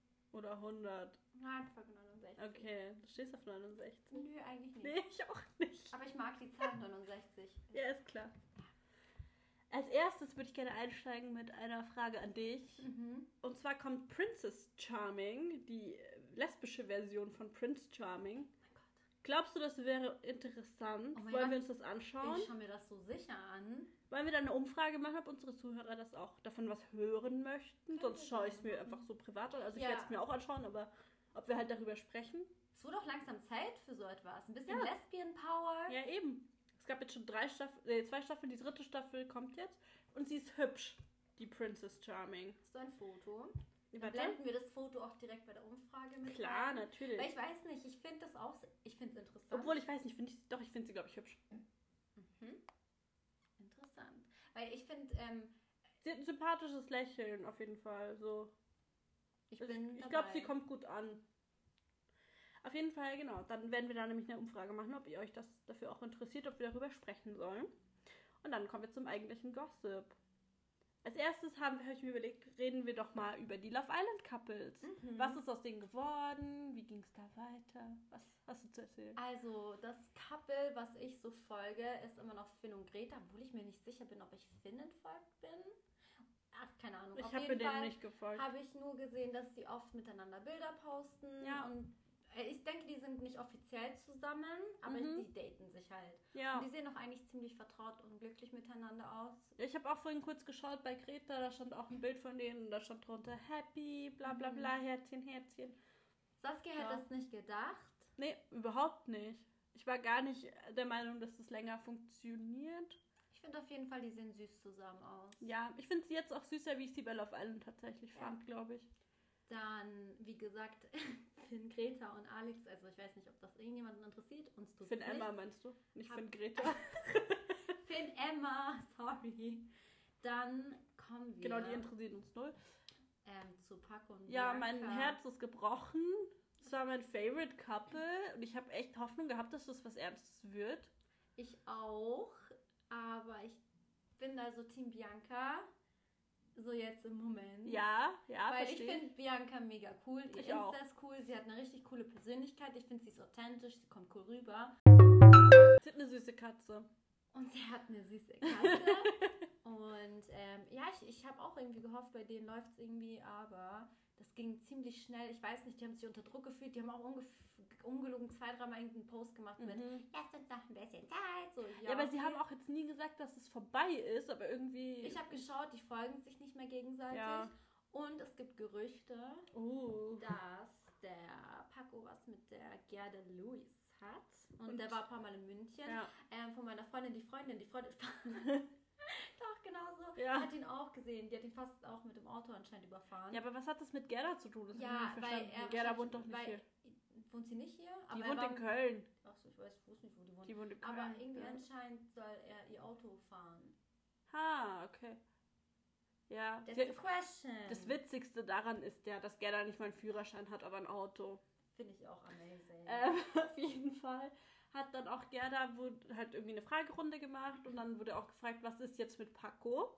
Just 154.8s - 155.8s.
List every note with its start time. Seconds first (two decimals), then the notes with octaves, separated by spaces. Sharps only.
154.86 G#2
154.99 F#4
155.21 A2
155.33 E6
155.52 C5